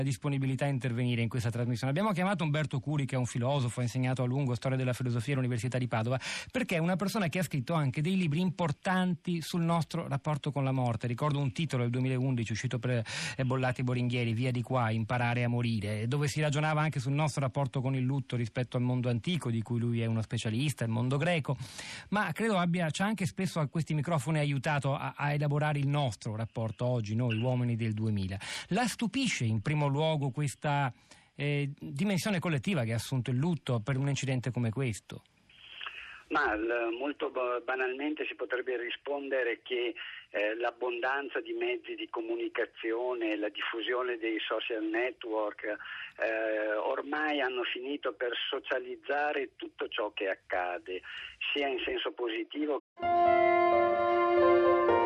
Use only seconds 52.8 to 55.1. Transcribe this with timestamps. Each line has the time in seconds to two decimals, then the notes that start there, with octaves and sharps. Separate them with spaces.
53.02 F4 F5
53.26 E5
53.72 D5
53.95 F4
54.37 D5
54.42 C5
54.65 C5
54.88 A#4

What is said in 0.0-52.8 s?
disponibilità a intervenire in questa trasmissione. Abbiamo chiamato Umberto Curi, che è un filosofo, ha insegnato a lungo storia della filosofia all'Università di Padova, perché è una persona che ha scritto anche dei libri importanti sul nostro rapporto con la morte. Ricordo un titolo del 2011 uscito per eh, Bollati Boringhieri, Via di qua, imparare a morire, dove si ragionava anche sul nostro rapporto con il lutto rispetto al mondo antico, di cui lui è uno specialista, il mondo greco, ma credo abbia, ci ha anche spesso a questi microfoni aiutato a, a elaborare il nostro rapporto oggi, noi uomini del 2000. La stupisce in primo luogo questa eh, dimensione collettiva che ha assunto il lutto per un incidente come questo? Ma molto banalmente si potrebbe rispondere che eh, l'abbondanza di mezzi di comunicazione, la diffusione dei social network eh, ormai hanno finito per socializzare tutto ciò che accade, sia in senso positivo